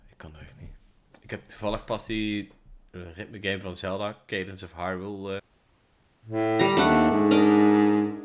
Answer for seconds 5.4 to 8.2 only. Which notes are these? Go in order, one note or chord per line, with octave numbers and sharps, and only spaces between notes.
A2
G3 A#5
D#2 A3 D4 F#5
G#2
D4 A#4 D#5